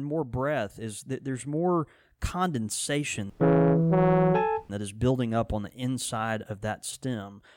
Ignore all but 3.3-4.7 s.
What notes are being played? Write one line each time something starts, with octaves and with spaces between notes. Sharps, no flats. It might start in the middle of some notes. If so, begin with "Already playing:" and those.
C#3 E3
F#3
A4 G#5 A5